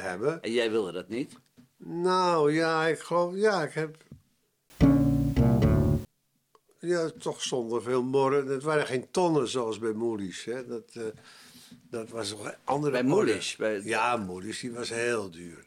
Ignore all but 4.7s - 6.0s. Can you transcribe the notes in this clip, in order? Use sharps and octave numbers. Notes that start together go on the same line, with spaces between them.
A#1 D3 C#4
C2 A#2
F#1 D2 A2